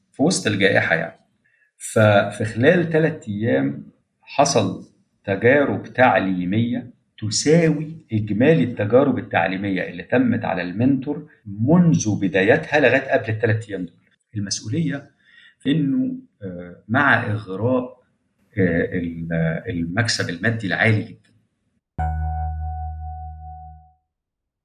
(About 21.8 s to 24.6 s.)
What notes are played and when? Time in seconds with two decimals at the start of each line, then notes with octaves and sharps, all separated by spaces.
21.99 D#2 F#5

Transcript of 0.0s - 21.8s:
في وسط الجائحة يعني ففي خلال ثلاث أيام حصل تجارب تعليمية تساوي إجمالي التجارب التعليمية اللي تمت على المنتور منذ بدايتها لغاية قبل الثلاث أيام دول. المسؤولية إنه مع إغراء المكسب المادي العالي جدا